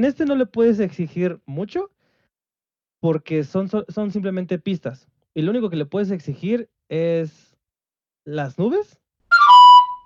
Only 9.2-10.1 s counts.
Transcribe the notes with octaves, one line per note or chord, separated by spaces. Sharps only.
F6
D6
B5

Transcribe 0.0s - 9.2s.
este no le puedes exigir mucho porque son, son, simplemente pistas. Y lo único que le puedes exigir es las nubes,